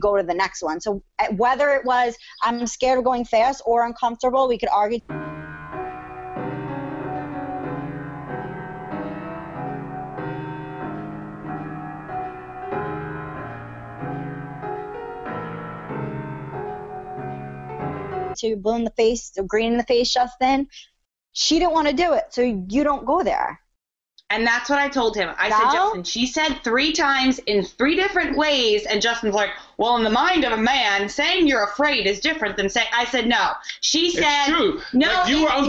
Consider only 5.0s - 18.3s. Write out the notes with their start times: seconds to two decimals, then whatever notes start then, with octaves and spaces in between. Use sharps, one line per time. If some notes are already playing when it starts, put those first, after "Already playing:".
5.09 D#2 D3 D#4
5.72 B1 B2
6.36 C2 C3 D#3 D4
6.68 C#4
6.89 D#4
7.00 F#1 E2 B2 D4
7.15 D4
7.32 C#4
7.63 D#2 C#3 E3 D4
8.27 E1 D2 C3 E3
8.91 G1 G2 E3 D#4
9.22 E4
9.54 E1 E2 C#3 E3
10.18 D2 C3 D#3
10.80 A#1 G#2 D#3 F4
11.44 A1 G2 D#3
12.08 B1 B2 F#4
12.62 G4
12.71 F1 D#2 D#3 G#4
13.34 A#1 A#2
13.99 D2 C#3 E3
14.62 B1 B2 G#4
14.94 A#4
15.26 A#1 A2 E3 A#4
15.89 C#2 C3 D#3 A4
16.53 E1 E2 B2 G#4
17.17 C#2 B2
17.69 A4
17.79 G1 F2 D3 G#4
17.96 G4
18.11 F#4